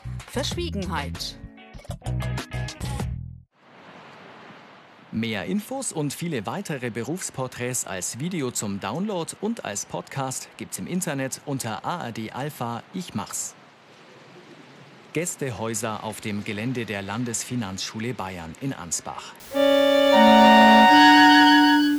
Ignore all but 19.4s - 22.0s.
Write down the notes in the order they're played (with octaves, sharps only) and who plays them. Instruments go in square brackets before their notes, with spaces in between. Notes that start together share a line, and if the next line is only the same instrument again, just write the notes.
[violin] C#4 D5
[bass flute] A3 [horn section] F#5 A#5
[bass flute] D4 [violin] F#6 G#6